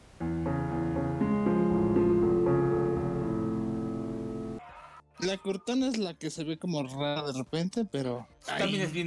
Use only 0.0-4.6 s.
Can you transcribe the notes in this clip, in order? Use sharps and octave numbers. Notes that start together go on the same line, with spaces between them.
E2
C#3
E2
C#3
G#3
F3
A1
F3
F1
C#3
F1
F1
A2